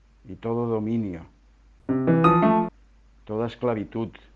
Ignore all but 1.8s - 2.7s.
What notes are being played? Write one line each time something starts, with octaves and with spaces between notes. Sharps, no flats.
C3
E3
F3 D#6
A3